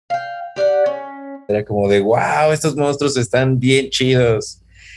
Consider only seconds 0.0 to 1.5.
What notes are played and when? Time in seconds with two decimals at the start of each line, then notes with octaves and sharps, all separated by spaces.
0.10 F5 G5
0.56 G4 D5 F5 F#5
0.86 C#4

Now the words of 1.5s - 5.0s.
Era como de, wow, estos monstruos están bien chidos.